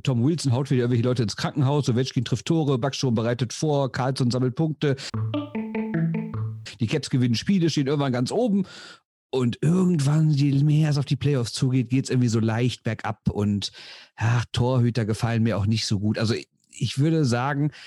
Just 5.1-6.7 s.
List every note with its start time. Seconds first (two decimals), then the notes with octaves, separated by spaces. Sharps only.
5.14 A2
5.34 D4
5.55 A3
5.75 A3
5.94 E3
6.14 A3
6.34 A2